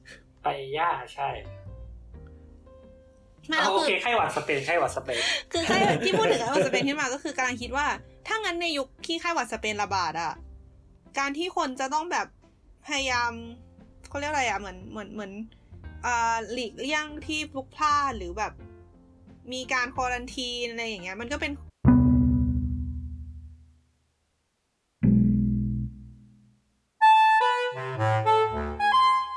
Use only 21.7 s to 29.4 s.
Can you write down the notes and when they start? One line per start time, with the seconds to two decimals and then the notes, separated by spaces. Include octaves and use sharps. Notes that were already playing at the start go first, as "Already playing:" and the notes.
21.85 D#1 C2 B3
25.03 B1 B2 F#3 G#3
27.01 A5
27.40 B4
27.74 C3
27.97 A2
28.26 A4
28.50 D2
28.80 G#5
28.93 C6